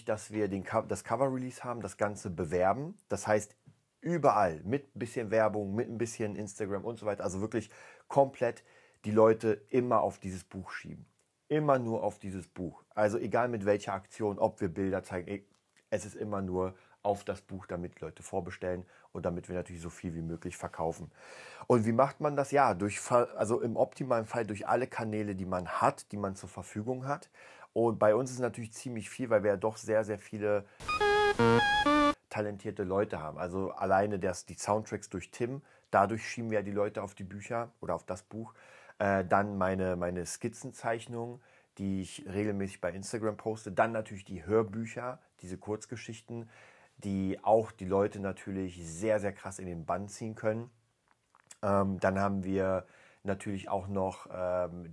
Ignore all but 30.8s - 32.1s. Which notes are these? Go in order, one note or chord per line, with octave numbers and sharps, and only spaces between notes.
D#6
G#4
A#2
G#5
D4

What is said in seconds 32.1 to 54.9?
talentierte Leute haben. Also alleine das, die Soundtracks durch Tim, dadurch schieben wir ja die Leute auf die Bücher oder auf das Buch. Äh, dann meine, meine Skizzenzeichnungen, die ich regelmäßig bei Instagram poste. Dann natürlich die Hörbücher, diese Kurzgeschichten, die auch die Leute natürlich sehr, sehr krass in den Bann ziehen können. Ähm, dann haben wir natürlich auch noch ähm,